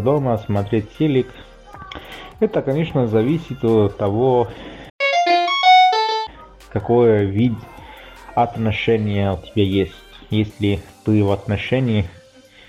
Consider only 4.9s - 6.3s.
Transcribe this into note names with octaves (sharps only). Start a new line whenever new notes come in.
C#5
F5
F4
C#6
F#5
A4
A4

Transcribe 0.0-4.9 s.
дома, смотреть телек. Это, конечно, зависит от того,